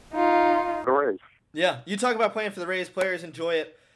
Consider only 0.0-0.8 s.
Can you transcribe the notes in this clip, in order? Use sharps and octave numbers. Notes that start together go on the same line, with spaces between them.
D#4 F4